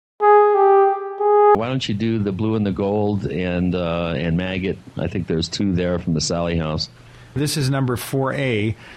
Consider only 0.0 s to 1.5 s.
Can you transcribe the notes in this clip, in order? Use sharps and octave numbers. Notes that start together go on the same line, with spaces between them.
G#4
G4
G#4